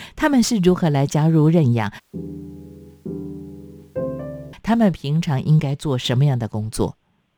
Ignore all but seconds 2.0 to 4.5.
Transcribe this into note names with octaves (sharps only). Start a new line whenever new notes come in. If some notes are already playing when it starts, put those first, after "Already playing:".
E2 D3 G3
E2 D3 G3
D2 C3 E3 C5
D5